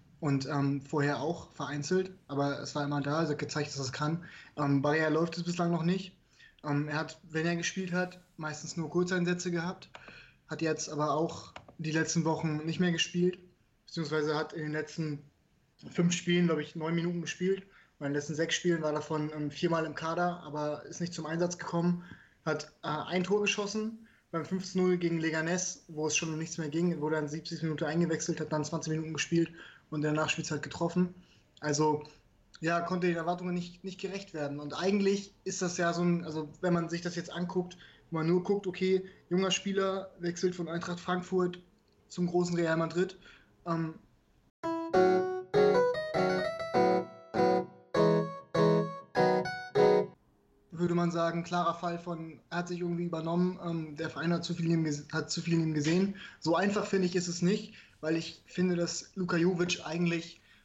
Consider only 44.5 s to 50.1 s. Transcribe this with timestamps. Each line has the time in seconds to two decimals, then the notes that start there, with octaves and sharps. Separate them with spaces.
44.64 E4
44.94 A2 F#3 C#4 F#4
45.54 D#3 F#3 C#4 G#4
45.74 B4
45.94 D#5
46.14 D#3 F#3 C#4 E5
46.29 F#5
46.38 D#5
46.44 E5
46.60 E5
46.74 A2 F#3 B3
47.34 A2 F#3 B3
47.95 E3 G#3 D#4 C#5
48.55 E3 G#3 D#4 C#5
49.15 D#3 F#3 B3 D#4 G#5
49.45 F#5
49.75 D#3 F#3 B3 D#4 G#4